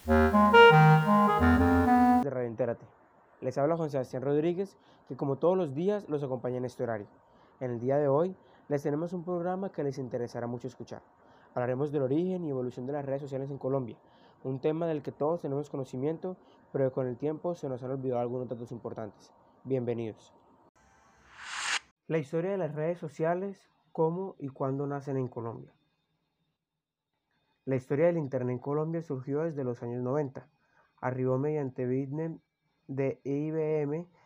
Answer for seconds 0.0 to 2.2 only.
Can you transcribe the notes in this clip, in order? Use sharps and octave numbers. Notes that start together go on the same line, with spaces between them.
D#2
G#3
A#4
D#3
G#3
G#4
E2
F2
B3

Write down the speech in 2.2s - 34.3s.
de Radio Entérate. Les habla Juan Sebastián Rodríguez, que como todos los días los acompaña en este horario. En el día de hoy les tenemos un programa que les interesará mucho escuchar. Hablaremos del origen y evolución de las redes sociales en Colombia, un tema del que todos tenemos conocimiento, pero que con el tiempo se nos han olvidado algunos datos importantes. Bienvenidos. La historia de las redes sociales, cómo y cuándo nacen en Colombia. La historia del Internet en Colombia surgió desde los años 90 arribó mediante Bitnet de IBM